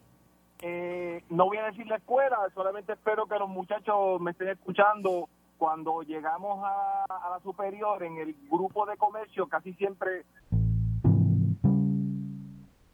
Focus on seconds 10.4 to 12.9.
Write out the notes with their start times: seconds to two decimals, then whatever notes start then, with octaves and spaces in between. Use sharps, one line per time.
10.52 A1
11.04 G#2 C3 E3 F3
11.64 C#3 G3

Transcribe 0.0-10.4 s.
Eh, no voy a decir la escuela, solamente espero que los muchachos me estén escuchando. Cuando llegamos a, a la superior, en el grupo de comercio, casi siempre